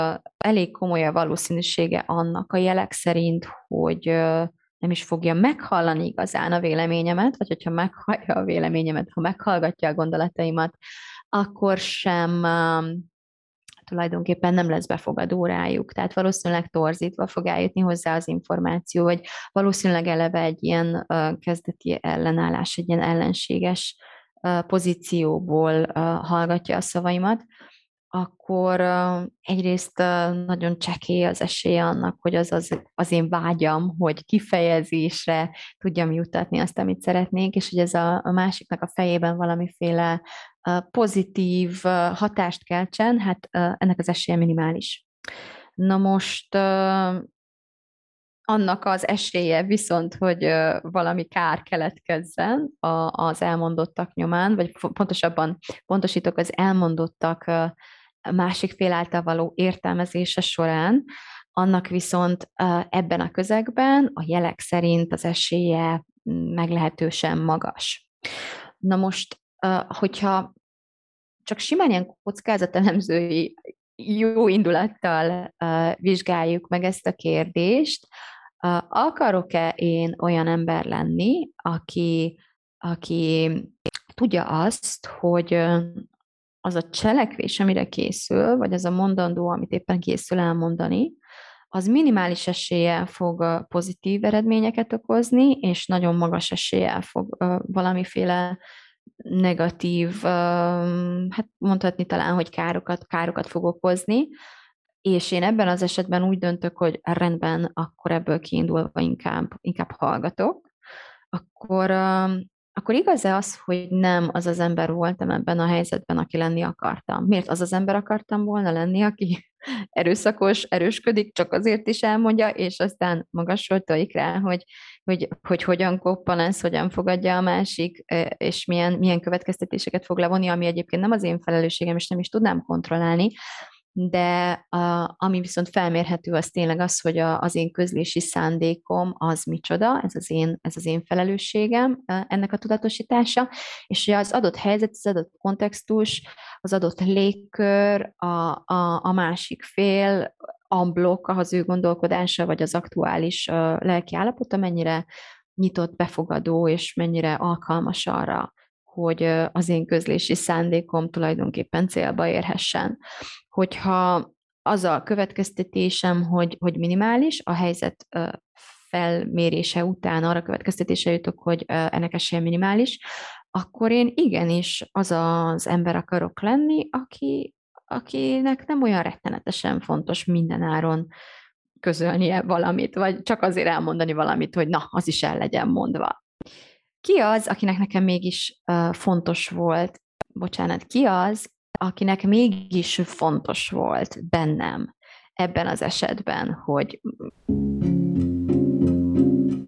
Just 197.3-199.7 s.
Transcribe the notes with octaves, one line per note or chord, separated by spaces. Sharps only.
C#2
C#3 F3
F2
C#3 G3 C4 F4
F2
C#3 G3 C4 F4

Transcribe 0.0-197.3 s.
elég komoly a valószínűsége annak a jelek szerint, hogy nem is fogja meghallani igazán a véleményemet, vagy hogyha meghallja a véleményemet, ha meghallgatja a gondolataimat, akkor sem um, tulajdonképpen nem lesz befogadó rájuk. Tehát valószínűleg torzítva fog eljutni hozzá az információ, vagy valószínűleg eleve egy ilyen kezdeti ellenállás, egy ilyen ellenséges pozícióból hallgatja a szavaimat, akkor egyrészt nagyon csekély az esélye annak, hogy az, az az én vágyam, hogy kifejezésre tudjam jutatni azt, amit szeretnék, és hogy ez a, a másiknak a fejében valamiféle pozitív hatást keltsen, hát ennek az esélye minimális. Na most annak az esélye viszont, hogy valami kár keletkezzen az elmondottak nyomán, vagy pontosabban pontosítok, az elmondottak másik fél által való értelmezése során, annak viszont ebben a közegben a jelek szerint az esélye meglehetősen magas. Na most, hogyha csak simán ilyen kockázatelemzői jó indulattal vizsgáljuk meg ezt a kérdést, akarok-e én olyan ember lenni, aki, aki tudja azt, hogy az a cselekvés, amire készül, vagy az a mondandó, amit éppen készül elmondani, az minimális eséllyel fog pozitív eredményeket okozni, és nagyon magas eséllyel fog valamiféle negatív, hát mondhatni talán, hogy károkat, károkat fog okozni, és én ebben az esetben úgy döntök, hogy rendben, akkor ebből kiindulva inkább, inkább hallgatok, akkor akkor igaz-e az, hogy nem az az ember voltam ebben a helyzetben, aki lenni akartam? Miért az az ember akartam volna lenni, aki erőszakos, erősködik, csak azért is elmondja, és aztán magasról tojik rá, hogy, hogy, hogy hogyan koppan ez, hogyan fogadja a másik, és milyen, milyen következtetéseket fog levonni, ami egyébként nem az én felelősségem, és nem is tudnám kontrollálni, de a, ami viszont felmérhető, az tényleg az, hogy a, az én közlési szándékom az micsoda, ez az én, ez az én felelősségem, ennek a tudatosítása, és hogy az adott helyzet, az adott kontextus, az adott légkör, a, a, a másik fél, amblok, az ő gondolkodása, vagy az aktuális lelki állapota mennyire nyitott, befogadó, és mennyire alkalmas arra, hogy az én közlési szándékom tulajdonképpen célba érhessen. Hogyha az a következtetésem, hogy, hogy minimális, a helyzet felmérése után arra következtetése jutok, hogy ennek esélye minimális, akkor én igenis az az ember akarok lenni, aki, akinek nem olyan rettenetesen fontos mindenáron közölnie valamit, vagy csak azért elmondani valamit, hogy na, az is el legyen mondva. Ki az, akinek nekem mégis fontos volt, bocsánat, ki az, akinek mégis fontos volt bennem ebben az esetben, hogy